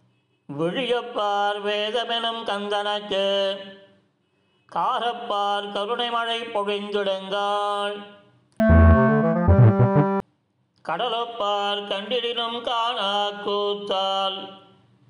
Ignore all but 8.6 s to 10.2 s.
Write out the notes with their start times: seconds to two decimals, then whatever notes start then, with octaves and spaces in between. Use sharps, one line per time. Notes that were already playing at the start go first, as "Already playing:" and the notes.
Already playing: A3
8.69 E2
8.94 C3
9.08 D3
9.22 E3
9.35 F3
9.48 F2 G3
9.58 B2
9.64 A2
9.79 B2
9.95 D3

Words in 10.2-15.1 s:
கடலொப்பார் கண்டிடினும் காணா கூத்தால்